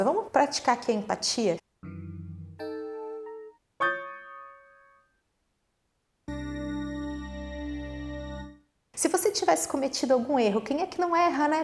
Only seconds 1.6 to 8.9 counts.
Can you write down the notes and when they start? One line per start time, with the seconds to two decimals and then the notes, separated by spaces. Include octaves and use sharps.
1.83 F#2 D#3 E3
2.59 D#4 A4 G5 A5
3.26 A#5
3.80 C#5 C#6 D#6 G6 A6
6.28 C2 D4 A#6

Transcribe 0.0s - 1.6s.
Vamos praticar aqui a empatia?